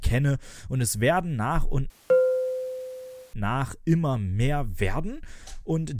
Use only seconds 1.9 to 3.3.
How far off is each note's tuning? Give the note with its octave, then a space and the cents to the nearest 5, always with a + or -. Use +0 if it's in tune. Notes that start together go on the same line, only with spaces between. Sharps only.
C5 -35